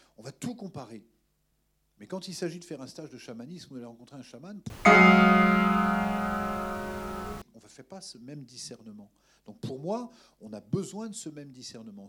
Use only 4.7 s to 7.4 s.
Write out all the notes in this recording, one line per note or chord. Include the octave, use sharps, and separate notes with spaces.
F#3 G#3 F5 D#6 C7 C#7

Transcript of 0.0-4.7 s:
On va tout comparer. Mais quand il s'agit de faire un stage de chamanisme, vous allez rencontrer un chaman,